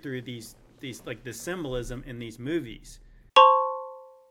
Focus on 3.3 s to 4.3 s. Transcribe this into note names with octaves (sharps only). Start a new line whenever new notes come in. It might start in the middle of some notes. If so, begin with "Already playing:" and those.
C5 A5 C6 C#6 F7